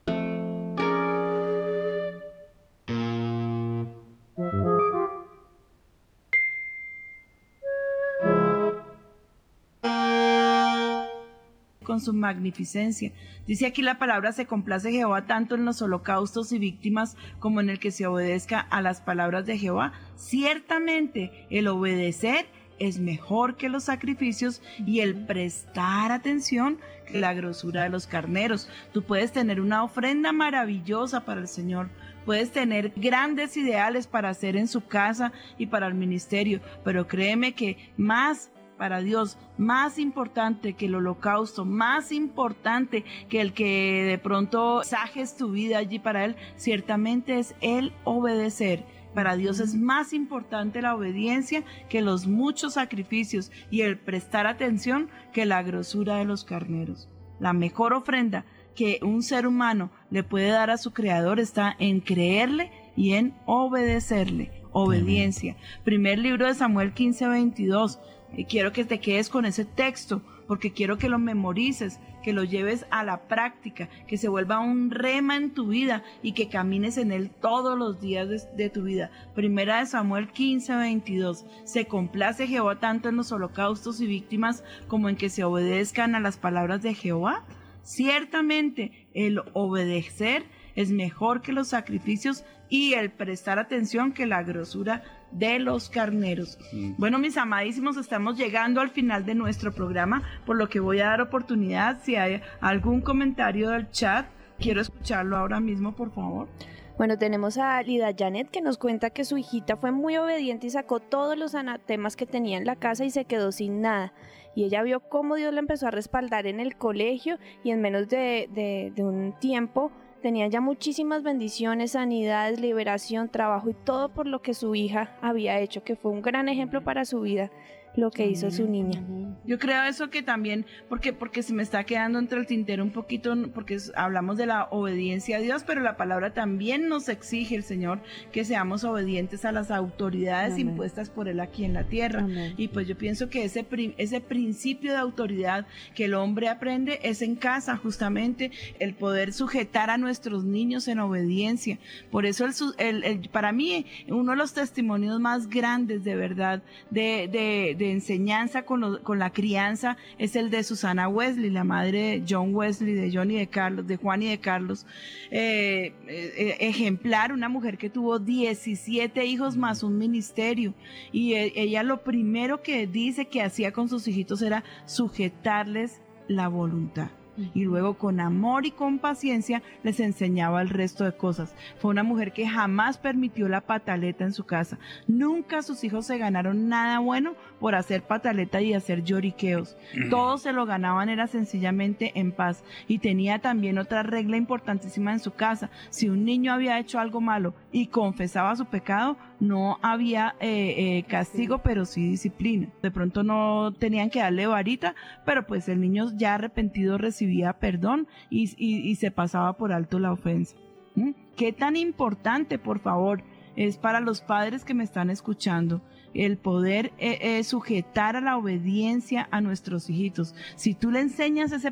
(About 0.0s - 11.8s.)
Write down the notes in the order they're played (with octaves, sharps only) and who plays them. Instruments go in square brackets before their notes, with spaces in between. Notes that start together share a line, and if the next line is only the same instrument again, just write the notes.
[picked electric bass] F3 C4 [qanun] A3
[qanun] C#4 A#4 C#5 [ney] G#4 [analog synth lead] D5
[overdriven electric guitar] A#2
[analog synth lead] F3 [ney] E5
[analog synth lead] G2
[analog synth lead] F3 [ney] G#4
[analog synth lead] D6
[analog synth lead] F4 [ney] G4
[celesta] C7
[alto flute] C#5
[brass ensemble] C#2 F3 [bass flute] G#3 [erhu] E4
[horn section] A#3 G5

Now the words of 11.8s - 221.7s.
con su magnificencia. Dice aquí la palabra, se complace Jehová tanto en los holocaustos y víctimas como en el que se obedezca a las palabras de Jehová. Ciertamente el obedecer es mejor que los sacrificios y el prestar atención que la grosura de los carneros. Tú puedes tener una ofrenda maravillosa para el Señor, puedes tener grandes ideales para hacer en su casa y para el ministerio, pero créeme que más para Dios, más importante que el holocausto, más importante que el que de pronto sajes tu vida allí para Él, ciertamente es el obedecer. Para Dios es más importante la obediencia que los muchos sacrificios y el prestar atención que la grosura de los carneros. La mejor ofrenda que un ser humano le puede dar a su creador está en creerle y en obedecerle. Obediencia. Primer libro de Samuel 15, 22. Eh, quiero que te quedes con ese texto porque quiero que lo memorices, que lo lleves a la práctica, que se vuelva un rema en tu vida y que camines en él todos los días de, de tu vida. Primera de Samuel 15, 22. Se complace Jehová tanto en los holocaustos y víctimas como en que se obedezcan a las palabras de Jehová. Ciertamente el obedecer es mejor que los sacrificios y el prestar atención que la grosura de los carneros. Bueno, mis amadísimos, estamos llegando al final de nuestro programa, por lo que voy a dar oportunidad si hay algún comentario del chat. Quiero escucharlo ahora mismo, por favor. Bueno, tenemos a Lida Janet que nos cuenta que su hijita fue muy obediente y sacó todos los anatemas que tenía en la casa y se quedó sin nada. Y ella vio cómo Dios la empezó a respaldar en el colegio y en menos de, de- de un tiempo tenía ya muchísimas bendiciones, sanidades, liberación, trabajo y todo por lo que su hija había hecho, que fue un gran ejemplo para su vida lo que hizo su niña. Yo creo eso que también, porque, porque se me está quedando entre el tintero un poquito, porque hablamos de la obediencia a Dios, pero la palabra también nos exige el Señor que seamos obedientes a las autoridades Amén. impuestas por Él aquí en la tierra. Amén. Y pues yo pienso que ese, ese principio de autoridad que el hombre aprende es en casa, justamente, el poder sujetar a nuestros niños en obediencia. Por eso el, el- el- para mí, uno de los testimonios más grandes de verdad de, de- de enseñanza con, lo- con la crianza es el de Susana Wesley, la madre de John Wesley, de Johnny de Carlos, de Juan y de Carlos. Eh, eh, ejemplar, una mujer que tuvo 17 hijos más un ministerio. Y eh, ella lo primero que dice que hacía con sus hijitos era sujetarles la voluntad. Y luego con amor y con paciencia les enseñaba el resto de cosas. Fue una mujer que jamás permitió la pataleta en su casa. Nunca sus hijos se ganaron nada bueno por hacer pataleta y hacer lloriqueos. Todos se lo ganaban era sencillamente en paz. Y tenía también otra regla importantísima en su casa. Si un niño había hecho algo malo y confesaba su pecado, no había eh, eh, castigo, pero sí disciplina. De pronto no tenían que darle varita, pero pues el niño ya arrepentido recibía perdón y, y- y se pasaba por alto la ofensa. ¿Mm? ¿Qué tan importante, por favor, es para los padres que me están escuchando el poder eh, eh, sujetar a la obediencia a nuestros hijitos? Si tú le enseñas ese